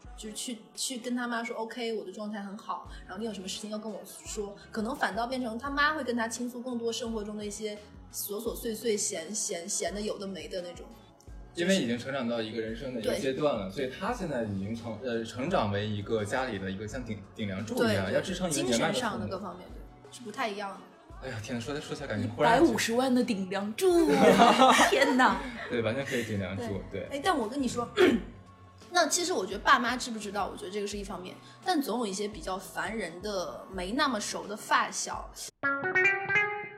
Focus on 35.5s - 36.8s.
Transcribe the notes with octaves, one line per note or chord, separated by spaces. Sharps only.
C#4
F#4
F#4
G4
G4
G#4